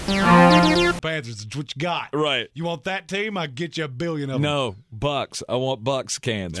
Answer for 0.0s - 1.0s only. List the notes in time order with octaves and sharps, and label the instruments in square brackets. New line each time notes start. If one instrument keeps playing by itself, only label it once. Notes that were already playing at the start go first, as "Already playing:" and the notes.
[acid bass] G3
[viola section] F3 [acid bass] A#3
[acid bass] C4
D#4
D#4
F4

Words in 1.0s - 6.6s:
Panthers. It's what you got. Right. You want that team? I get you a billion of them. No, Bucks. I want Bucks cans